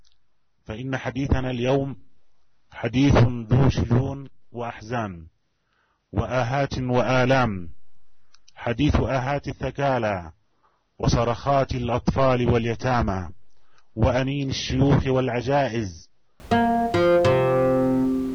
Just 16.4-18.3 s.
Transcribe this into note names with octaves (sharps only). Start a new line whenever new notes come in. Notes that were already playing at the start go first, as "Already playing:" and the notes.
A#3
F3
C3